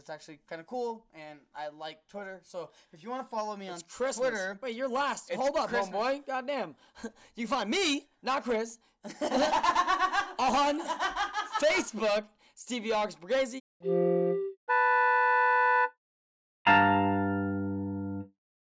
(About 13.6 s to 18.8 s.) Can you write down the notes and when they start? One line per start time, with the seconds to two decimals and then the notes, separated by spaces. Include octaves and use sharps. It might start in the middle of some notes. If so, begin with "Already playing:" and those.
13.83 F3 G4
14.69 B4 A5
16.67 G2 F5 A5 A#5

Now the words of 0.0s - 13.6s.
it's actually kind of cool, and I like Twitter. So if you want to follow me on It's Christmas. Twitter, Wait, you're last. It's Hold up, Christmas. homeboy. Goddamn. You can find me, not Chris, on Facebook, Stevie August Borghese.